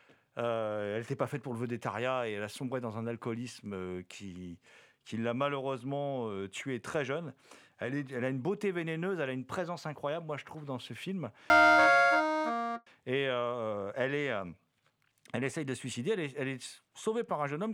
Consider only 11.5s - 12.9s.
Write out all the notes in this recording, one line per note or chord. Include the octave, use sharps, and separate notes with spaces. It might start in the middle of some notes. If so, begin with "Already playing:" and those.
Already playing: D#4 F5
C#5
D#4
A#3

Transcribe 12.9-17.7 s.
Et euh, elle est. euh, elle essaye de se suicider, elle est, elle est sauvée par un jeune homme